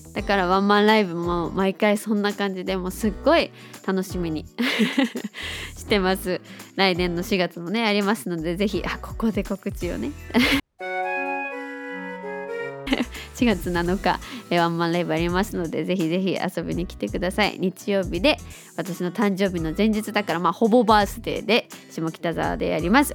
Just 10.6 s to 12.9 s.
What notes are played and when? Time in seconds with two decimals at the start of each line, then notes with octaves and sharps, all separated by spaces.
10.80 F#3 F#5
11.04 G#5
11.16 C#4
11.28 G#5
11.44 C#5
11.51 C#4 B4
11.88 F#3
12.24 C#3 G#4
12.47 A#4
12.59 C#3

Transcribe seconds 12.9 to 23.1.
4月7日 ワンマンライブありますのでぜひぜひ遊びに来てください。日曜日で私の誕生日の前日だからまあほぼバースデーで下北沢でやります。